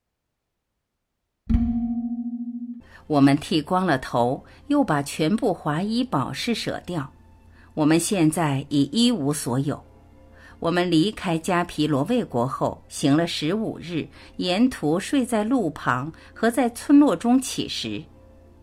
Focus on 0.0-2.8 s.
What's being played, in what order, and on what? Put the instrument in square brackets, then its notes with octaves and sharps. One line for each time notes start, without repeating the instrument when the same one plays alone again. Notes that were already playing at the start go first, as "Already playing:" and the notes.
[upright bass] A#3 B3